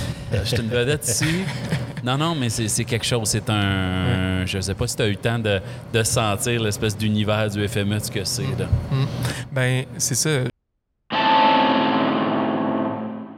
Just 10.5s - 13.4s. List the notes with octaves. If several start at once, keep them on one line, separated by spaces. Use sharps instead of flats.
A2 C4 C#4 D#4 A#4 A5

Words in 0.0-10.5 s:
je suis une vedette ici. Non, non, mais c'est quelque chose. C'est un. Je sais pas si tu as eu le temps de, de sentir l'espèce d'univers du FME, ce que c'est. là. Ben, c'est ça.